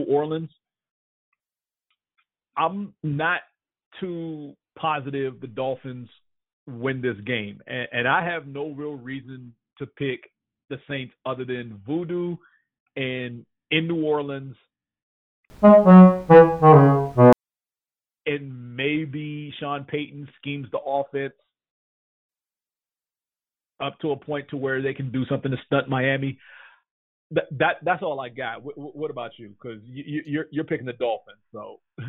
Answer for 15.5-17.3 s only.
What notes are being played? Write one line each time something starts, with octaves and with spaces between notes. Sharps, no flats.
G#3
F#3
E3
D#3
C#3
B2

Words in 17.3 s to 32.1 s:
and maybe Sean Payton schemes the offense up to a point to where they can do something to stunt Miami. That, that that's all I got. What, about you? Because you, you're you're picking the Dolphins, so